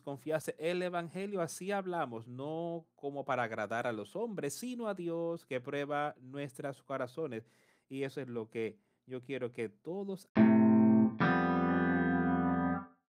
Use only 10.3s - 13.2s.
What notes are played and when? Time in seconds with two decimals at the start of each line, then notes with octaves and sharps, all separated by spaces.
10.37 A2 C3
11.20 F2 G3 B3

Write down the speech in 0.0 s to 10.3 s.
confiase el Evangelio, así hablamos, no como para agradar a los hombres, sino a Dios que prueba nuestros corazones. Y eso es lo que yo quiero que todos